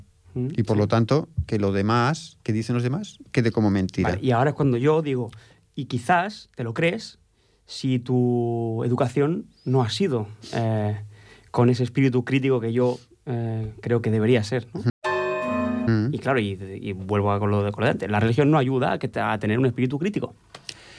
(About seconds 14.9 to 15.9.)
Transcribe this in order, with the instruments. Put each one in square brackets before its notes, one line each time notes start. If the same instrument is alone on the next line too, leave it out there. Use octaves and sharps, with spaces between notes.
[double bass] G2 D3 [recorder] F#4 [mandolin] C5 A5 [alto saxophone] D#5
[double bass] F#2 A3 [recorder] B3